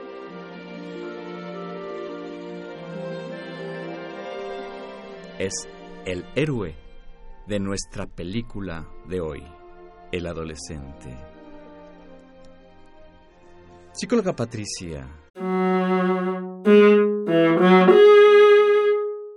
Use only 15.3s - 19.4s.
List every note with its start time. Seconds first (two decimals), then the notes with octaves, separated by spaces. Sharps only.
15.41 F#3
16.66 G#3
17.28 E3
17.60 F#3
17.91 G#4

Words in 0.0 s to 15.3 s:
Es el héroe de nuestra película de hoy, El adolescente. Psicóloga Patricia,